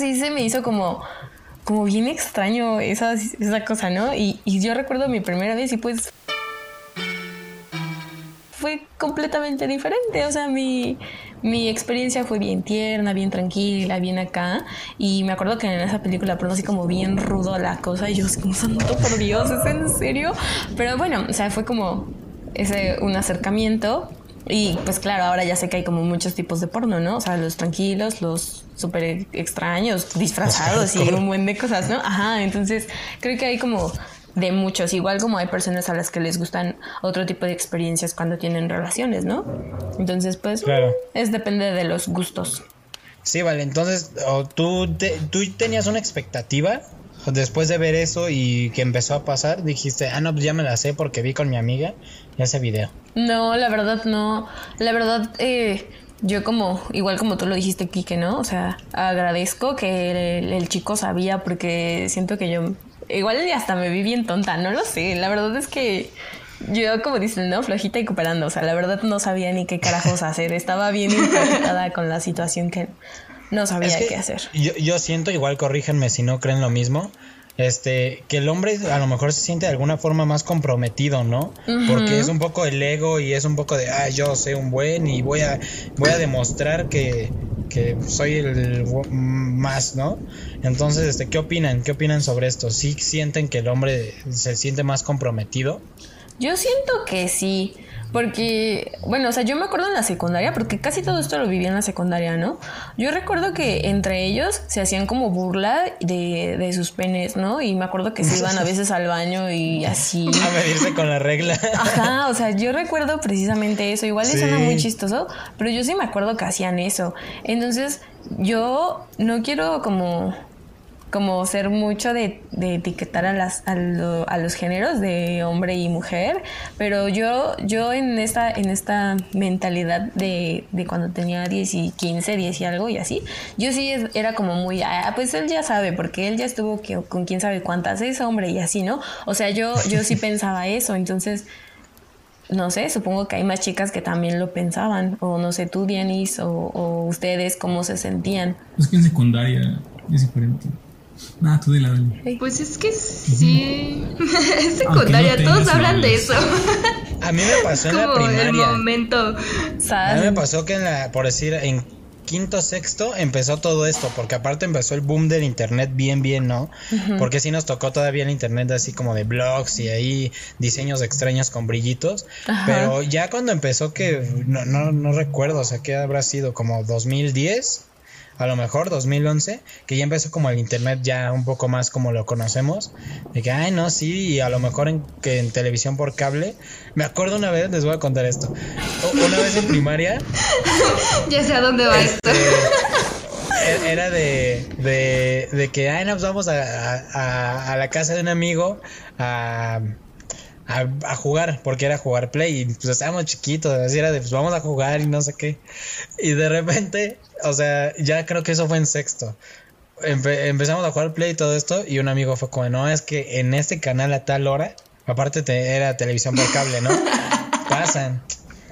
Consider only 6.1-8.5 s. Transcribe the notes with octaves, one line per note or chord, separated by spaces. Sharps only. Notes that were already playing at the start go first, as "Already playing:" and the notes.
A4 D5
F3 A4
D#3